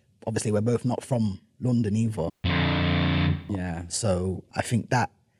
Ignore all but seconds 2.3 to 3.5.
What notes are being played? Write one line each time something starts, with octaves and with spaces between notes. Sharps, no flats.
F2 D3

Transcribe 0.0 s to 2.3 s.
obviously we're both not from London either.